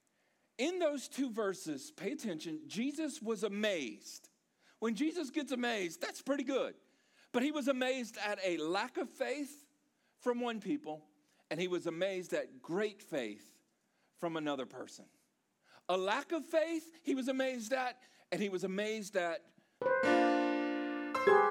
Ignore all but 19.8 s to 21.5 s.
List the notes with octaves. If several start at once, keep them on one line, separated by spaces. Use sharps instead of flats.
B4 C5
A#3 D4 F4
C5 C6 E6
G4 G#4 B4 C6 G#6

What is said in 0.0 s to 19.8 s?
In those two verses, pay attention, Jesus was amazed. When Jesus gets amazed, that's pretty good. But he was amazed at a lack of faith from one people, and he was amazed at great faith from another person. A lack of faith, he was amazed at, and he was amazed at